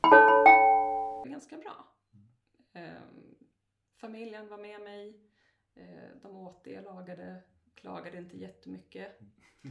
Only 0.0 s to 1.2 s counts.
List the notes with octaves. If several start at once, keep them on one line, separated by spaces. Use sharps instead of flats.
B5
D4 A4 C#5 A5
B5
G5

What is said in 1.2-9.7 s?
ganska bra. Ehm, Familjen var med mig. Eh, De åt det jag lagade. Klagade inte jättemycket.